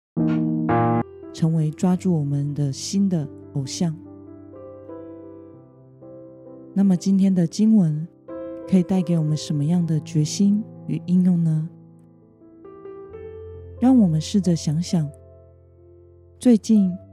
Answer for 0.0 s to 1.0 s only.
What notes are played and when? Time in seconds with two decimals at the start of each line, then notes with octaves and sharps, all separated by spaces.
0.17 E3 A#3 D#4
0.69 A#2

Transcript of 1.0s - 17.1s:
成为抓住我们的心的偶像。那么今天的经文可以带给我们什么样的决心与应用呢？让我们试着想想，最近